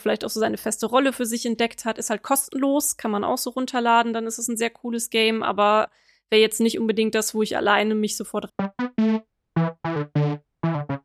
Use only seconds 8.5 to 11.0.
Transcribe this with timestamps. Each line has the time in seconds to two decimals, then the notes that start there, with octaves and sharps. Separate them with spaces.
8.59 G3
8.79 B3
8.98 A3
9.56 E3
9.84 E3
9.96 D3
10.15 D3
10.63 E3
10.75 D3
10.89 C#3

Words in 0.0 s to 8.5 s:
vielleicht auch so seine feste Rolle für sich entdeckt hat, ist halt kostenlos, kann man auch so runterladen, dann ist es ein sehr cooles Game, aber wäre jetzt nicht unbedingt das, wo ich alleine mich sofort